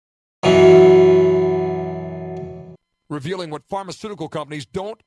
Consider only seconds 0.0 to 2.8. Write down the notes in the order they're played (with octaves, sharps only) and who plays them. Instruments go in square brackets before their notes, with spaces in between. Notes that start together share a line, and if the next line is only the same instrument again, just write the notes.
[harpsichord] F#2 B2 E3 F#4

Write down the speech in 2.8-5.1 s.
revealing what pharmaceutical companies don't